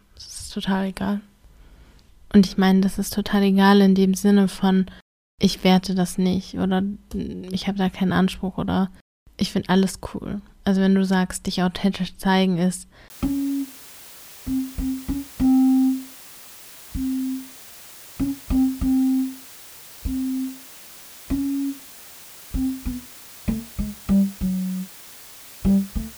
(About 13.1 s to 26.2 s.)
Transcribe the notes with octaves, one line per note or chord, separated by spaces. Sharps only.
C#4
C4
C4
C#4
C4
C4
C#4
C4
C4
C4
C#4
C4
B3
A3
G#3
G3
F#3
G3
A3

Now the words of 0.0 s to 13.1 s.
Das ist total egal. Und ich meine, das ist total egal in dem Sinne von, ich werte das nicht oder ich habe da keinen Anspruch oder ich finde alles cool. Also wenn du sagst, dich authentisch zeigen ist,